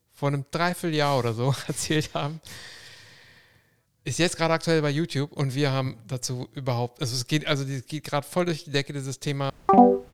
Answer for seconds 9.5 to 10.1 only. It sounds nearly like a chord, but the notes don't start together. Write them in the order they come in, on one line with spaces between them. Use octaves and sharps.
G4 G3 B3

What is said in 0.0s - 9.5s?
vor einem Dreivierteljahr oder so erzählt haben, ist jetzt gerade aktuell bei YouTube und wir haben dazu überhaupt, also es geht, also es geht gerade voll durch die Decke, dieses Thema